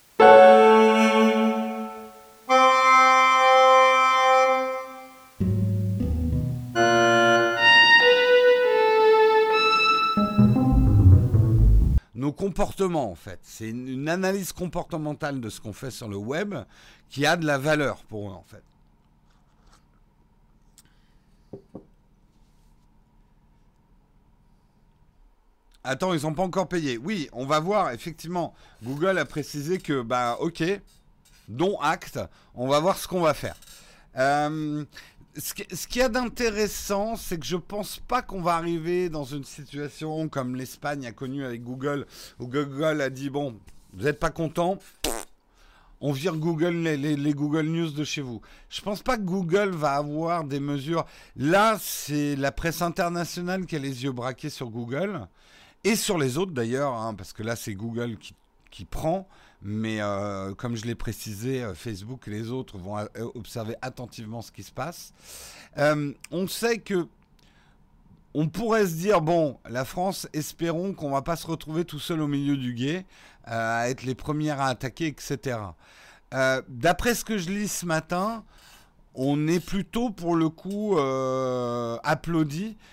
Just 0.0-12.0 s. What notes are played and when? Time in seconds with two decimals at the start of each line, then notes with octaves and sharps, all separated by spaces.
0.20 A3 A4 C#5 F#5
2.50 C4 C6 D6
5.40 G#2 F#3
6.00 D#2 B3
6.32 B2
6.76 A#2 F4 F#6
7.60 A#5
8.03 B4
8.66 A4
9.53 E6
10.17 G#3
10.39 B2
10.56 C4
10.72 A1
10.87 G#2
10.99 F#2
11.12 B2
11.34 A2
11.58 G#1
11.81 C2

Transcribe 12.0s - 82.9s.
nos comportements en fait. C'est une, une analyse comportementale de ce qu'on fait sur le web qui a de la valeur pour eux en fait. Attends, ils sont pas encore payés. Oui, on va voir, effectivement. Google a précisé que, bah, ok, dont acte, on va voir ce qu'on va faire. Euh, ce qu'il y a d'intéressant, c'est que je pense pas qu'on va arriver dans une situation comme l'Espagne a connu avec Google, où Google a dit, bon, vous n'êtes pas content, on vire Google les, Google News de chez vous. Je pense pas que Google va avoir des mesures. Là, c'est la presse internationale qui a les yeux braqués sur Google et sur les autres d'ailleurs, hein, parce que là c'est Google qui, qui prend, mais euh, comme je l'ai précisé, euh, Facebook et les autres vont euh, observer attentivement ce qui se passe. on sait que on pourrait se dire bon, la France, espérons qu'on va pas se retrouver tout seul au milieu du guet, à être les premières à attaquer, etc. D'après ce que je lis ce matin, on est plutôt pour le coup euh, applaudi.